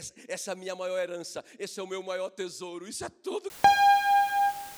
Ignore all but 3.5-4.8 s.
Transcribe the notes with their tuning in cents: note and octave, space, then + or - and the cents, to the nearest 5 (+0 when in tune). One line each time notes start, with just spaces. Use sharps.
G5 +40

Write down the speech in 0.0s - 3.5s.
essa é a minha maior herança, esse é o meu maior tesouro, isso é tudo